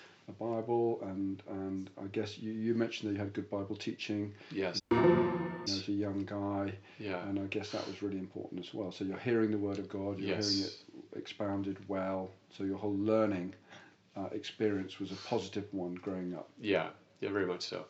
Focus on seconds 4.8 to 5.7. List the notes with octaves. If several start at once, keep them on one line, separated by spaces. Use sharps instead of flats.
A#2
F#2
F3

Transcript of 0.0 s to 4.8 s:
the Bible. And, and I guess you, you mentioned that you had good Bible teaching Yes.